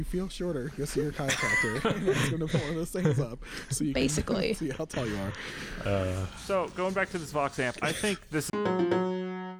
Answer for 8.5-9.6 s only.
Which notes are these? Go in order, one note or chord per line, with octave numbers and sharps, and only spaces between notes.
G#3
F#3
F3
F#3